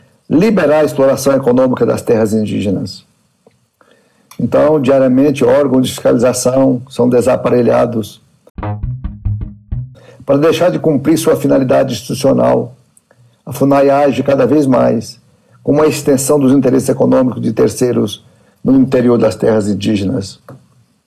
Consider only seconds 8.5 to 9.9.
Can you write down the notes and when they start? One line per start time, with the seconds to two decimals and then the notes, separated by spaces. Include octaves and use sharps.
8.58 G2
8.62 G#2
8.83 B2
9.04 G#2
9.25 G#2
9.41 G#2
9.72 B2